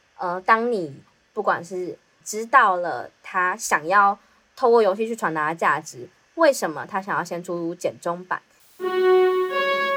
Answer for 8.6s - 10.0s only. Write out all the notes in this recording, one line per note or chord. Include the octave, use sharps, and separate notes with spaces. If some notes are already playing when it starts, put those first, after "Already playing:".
F#4
C#5